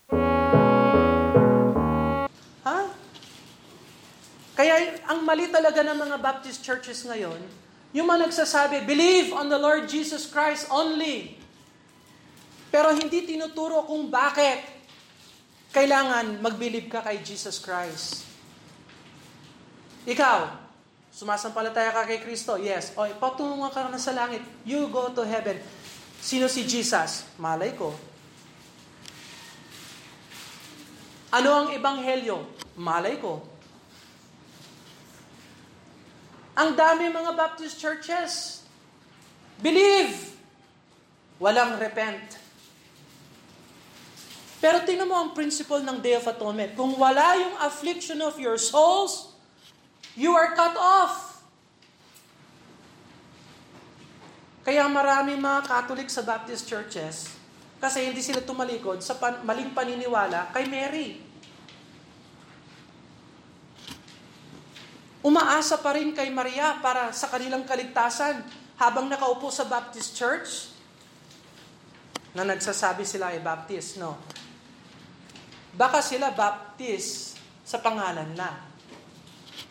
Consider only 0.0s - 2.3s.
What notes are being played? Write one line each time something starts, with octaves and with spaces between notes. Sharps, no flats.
E2 C#4
B2 G#3 B3
E2
B2 G#3 B3
D#2 C#4